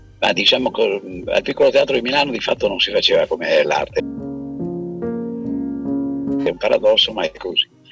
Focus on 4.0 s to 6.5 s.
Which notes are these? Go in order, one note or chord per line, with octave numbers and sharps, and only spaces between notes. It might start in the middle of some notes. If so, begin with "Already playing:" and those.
Already playing: C#2 A#3
C#3
F3
A#3
C#2
C#3
C#3